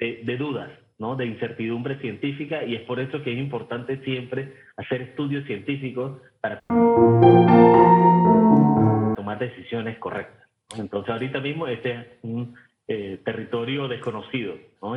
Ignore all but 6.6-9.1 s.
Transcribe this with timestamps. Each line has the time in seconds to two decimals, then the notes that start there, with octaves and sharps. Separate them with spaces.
6.70 A#3
6.96 A#2
7.21 F3 G5
7.48 A#3 A5
7.74 F3 A#5
8.00 F3
8.25 A3
8.51 D3
8.76 A2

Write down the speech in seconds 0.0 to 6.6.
dudas, ¿no? de incertidumbre científica y es por eso que es importante siempre hacer estudios científicos para